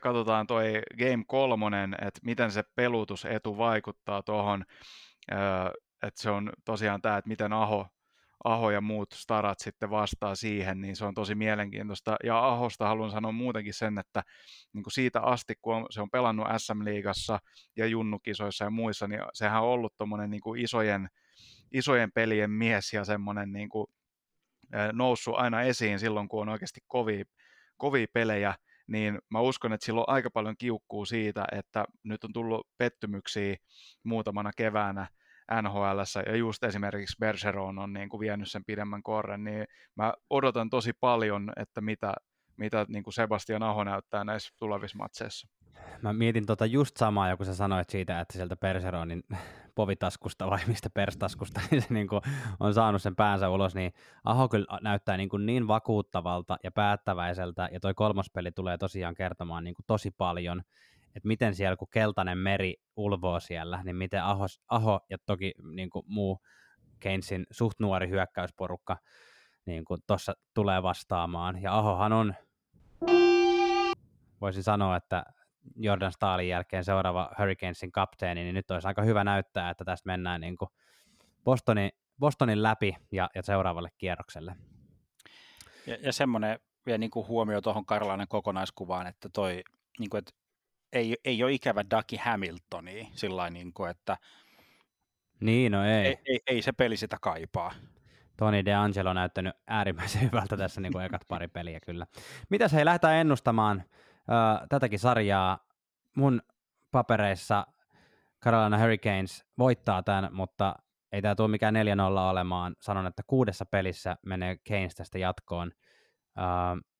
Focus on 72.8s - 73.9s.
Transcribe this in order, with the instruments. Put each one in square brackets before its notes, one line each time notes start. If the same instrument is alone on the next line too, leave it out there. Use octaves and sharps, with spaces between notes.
[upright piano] E4
[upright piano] F4 [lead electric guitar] G4